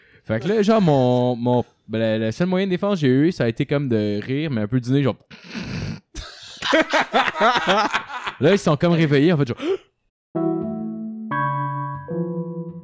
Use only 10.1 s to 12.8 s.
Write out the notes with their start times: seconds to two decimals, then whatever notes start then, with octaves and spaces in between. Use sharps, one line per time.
10.35 E3 G3 E4 F#4 E5
10.61 A3
11.31 C#3 D4 B5 C#6 G6 G#6
12.08 E3 F3 B4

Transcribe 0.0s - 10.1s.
Fait que là genre mon mon ben, la seule moyen de défense que j'ai eu, ça a été comme de rire mais un peu du nez genre Là ils sont comme réveillés en fait genre